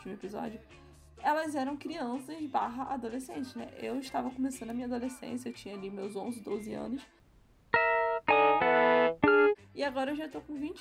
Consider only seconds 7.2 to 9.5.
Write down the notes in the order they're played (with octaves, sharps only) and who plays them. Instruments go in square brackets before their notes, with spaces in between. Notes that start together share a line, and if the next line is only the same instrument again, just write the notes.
[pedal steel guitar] A#4 E5
[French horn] D3 [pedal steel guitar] D#4 G#5 D#6
[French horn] E3 [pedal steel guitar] B3 A4 F#5
[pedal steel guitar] D4 F6 [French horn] G#4